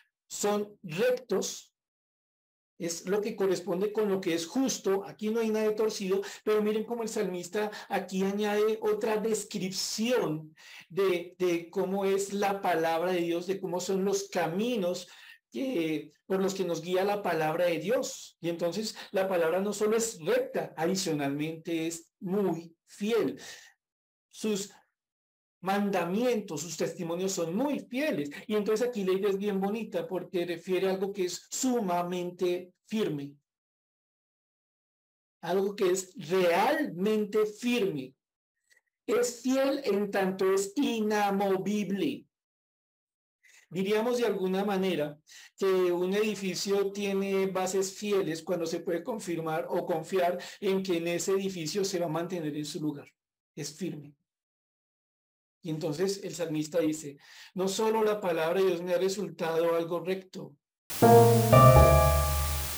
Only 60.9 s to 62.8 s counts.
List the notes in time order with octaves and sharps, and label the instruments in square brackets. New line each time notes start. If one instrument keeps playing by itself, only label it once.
[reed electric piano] A#2 A3 A#3
[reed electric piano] C#2 D6 [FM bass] B2 [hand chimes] C5 D#5 E5
[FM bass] D2 [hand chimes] G#5